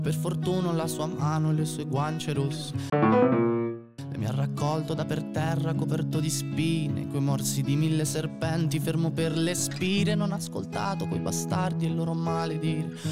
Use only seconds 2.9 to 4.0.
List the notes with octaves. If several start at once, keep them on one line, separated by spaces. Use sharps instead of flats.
D3
A2
B3
C3
A#2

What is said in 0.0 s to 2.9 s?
per fortuna la sua mano e le sue guance rosse.